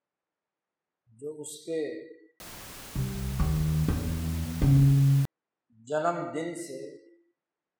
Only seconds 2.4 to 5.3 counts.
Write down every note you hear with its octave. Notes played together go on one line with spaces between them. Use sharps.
C2
D#2
E2
C#3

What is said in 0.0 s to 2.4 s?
جو اس کے